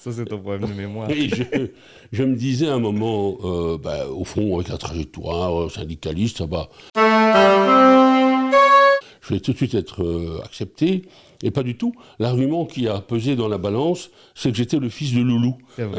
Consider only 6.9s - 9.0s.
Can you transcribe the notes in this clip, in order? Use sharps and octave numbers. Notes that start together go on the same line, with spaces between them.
A3
G3
C4
C#5